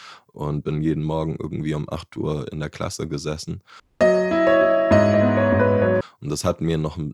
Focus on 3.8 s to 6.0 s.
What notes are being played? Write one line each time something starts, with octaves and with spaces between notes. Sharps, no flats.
F#3 D#5
E4
C#5
E4
G#2 D#5
D#5
B3
C#5
G#2
B4
F#3 C#5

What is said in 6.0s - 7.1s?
Und das hat mir noch